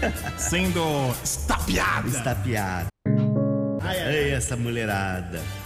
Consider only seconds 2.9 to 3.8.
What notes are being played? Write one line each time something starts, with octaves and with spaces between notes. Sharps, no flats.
A#2 C#3 G#3
C#4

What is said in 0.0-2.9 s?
sendo estapeada. Estapeada.